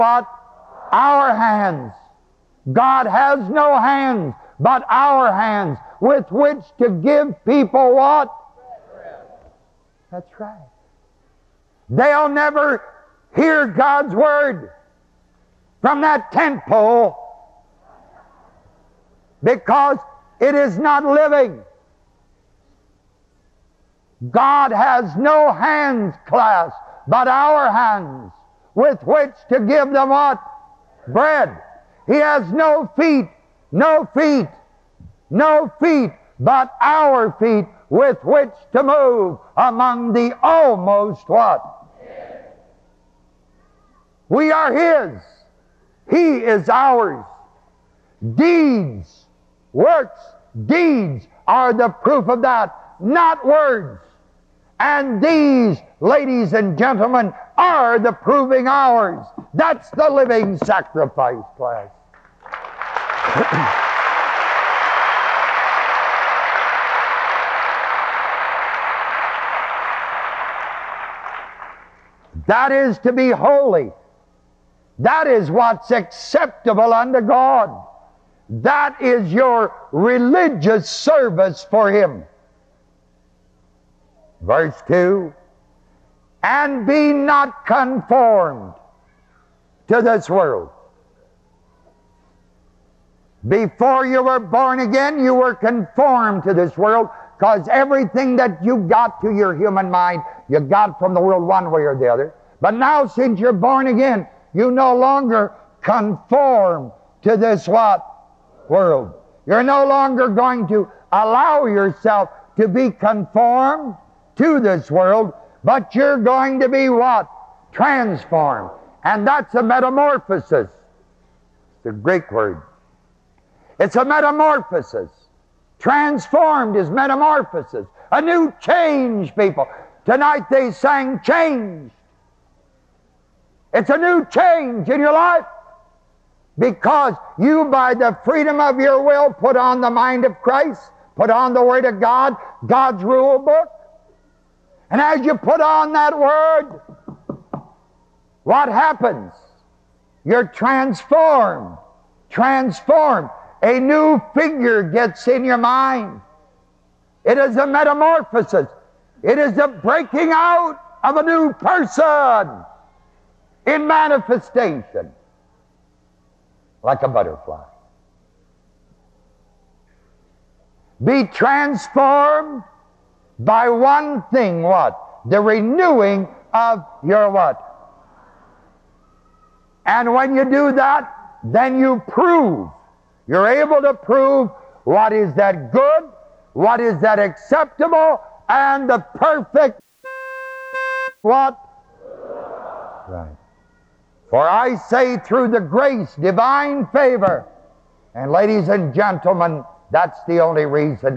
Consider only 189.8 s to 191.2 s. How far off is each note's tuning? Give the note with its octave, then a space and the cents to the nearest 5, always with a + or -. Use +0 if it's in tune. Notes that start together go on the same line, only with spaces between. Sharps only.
C5 +10
C5 +10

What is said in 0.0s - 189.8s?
what? Our hands. God has no hands but our hands with which to give people what? That's right. They'll never hear God's word from that tent pole because it is not living. God has no hands clasped but our hands with which to give them what? Bread. He has no feet no feet, no feet, but our feet with which to move among the almost what? We are His. He is ours. Deeds, works, deeds are the proof of that, not words. And these, ladies and gentlemen, are the proving ours. That's the living sacrifice, class. that is to be holy. That is what's acceptable unto God. That is your religious service for Him. Verse 2 And be not conformed to this world before you were born again, you were conformed to this world because everything that you got to your human mind, you got from the world one way or the other. But now, since you're born again, you no longer conform to this what? World. You're no longer going to allow yourself to be conformed to this world, but you're going to be what? Transformed. And that's a metamorphosis. A Greek word. It's a metamorphosis. Transformed is metamorphosis. A new change, people. Tonight they sang change. It's a new change in your life because you, by the freedom of your will, put on the mind of Christ, put on the Word of God, God's rule book. And as you put on that Word, what happens? You're transformed. Transformed. A new figure gets in your mind. It is a metamorphosis. It is a breaking out of a new person in manifestation like a butterfly. Be transformed by one thing, what? The renewing of your what? And when you do that, then you prove. You're able to prove what is that good, what is that acceptable, and the perfect